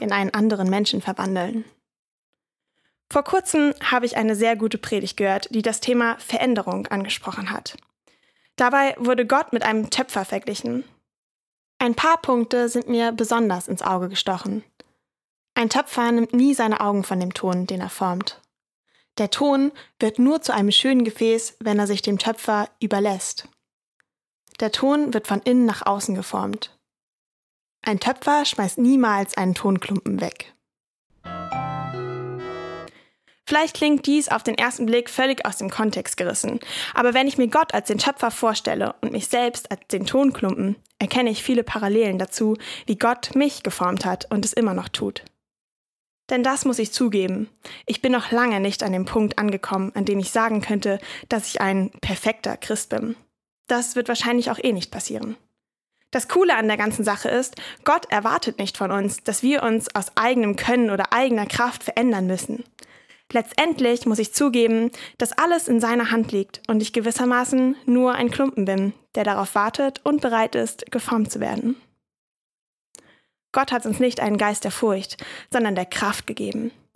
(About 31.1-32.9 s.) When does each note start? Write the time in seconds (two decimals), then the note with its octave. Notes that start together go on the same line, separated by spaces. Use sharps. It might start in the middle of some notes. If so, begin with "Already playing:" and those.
31.25 F2 D#3 C#5 E5 F5
31.52 E2 C3 D4 C5 G5
31.94 A2 F#4 G#4 B4
32.38 F#2 E3 E4 D#5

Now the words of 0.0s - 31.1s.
in einen anderen Menschen verwandeln. Vor kurzem habe ich eine sehr gute Predigt gehört, die das Thema Veränderung angesprochen hat. Dabei wurde Gott mit einem Töpfer verglichen. Ein paar Punkte sind mir besonders ins Auge gestochen. Ein Töpfer nimmt nie seine Augen von dem Ton, den er formt. Der Ton wird nur zu einem schönen Gefäß, wenn er sich dem Töpfer überlässt. Der Ton wird von innen nach außen geformt. Ein Töpfer schmeißt niemals einen Tonklumpen weg.